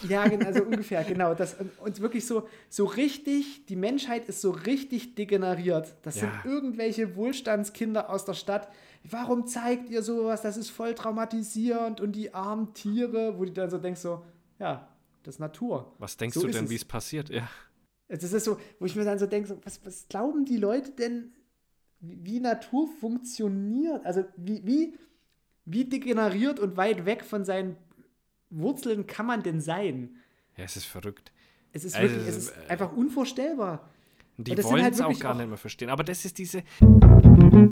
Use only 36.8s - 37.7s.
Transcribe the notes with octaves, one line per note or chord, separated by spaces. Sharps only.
C#2 G#2 A3
A#1 F#2 F#3
A#1 E2 A#2 G3
D#1 C2 C#3 F3
A#2 G3 G#3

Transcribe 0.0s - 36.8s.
Ja, also ungefähr, genau. Das, und wirklich so, so richtig, die Menschheit ist so richtig degeneriert. Das ja. sind irgendwelche Wohlstandskinder aus der Stadt. Warum zeigt ihr sowas? Das ist voll traumatisierend und die armen Tiere, wo du dann so denkst, so, ja, das ist Natur. Was denkst so du denn, wie es passiert? Ja. Das ist so, wo ich mir dann so denke, so, was, was glauben die Leute denn, wie Natur funktioniert? Also, wie, wie wie degeneriert und weit weg von seinen Wurzeln kann man denn sein? Ja, es ist verrückt. Es ist wirklich, also, es ist äh, einfach unvorstellbar. Die wollen halt es auch gar auch nicht mehr verstehen. Aber das ist diese,